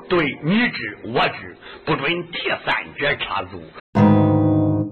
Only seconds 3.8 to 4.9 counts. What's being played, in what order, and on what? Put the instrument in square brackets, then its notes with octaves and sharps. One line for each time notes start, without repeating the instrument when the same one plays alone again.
[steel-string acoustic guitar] D2 G#2 D#3 B4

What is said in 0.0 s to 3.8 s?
对，你知我知，不准第三者插足。